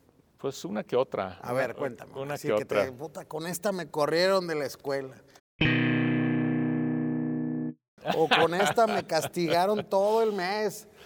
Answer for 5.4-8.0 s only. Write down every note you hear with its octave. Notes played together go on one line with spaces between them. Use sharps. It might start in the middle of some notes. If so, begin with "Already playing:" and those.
B2 D#3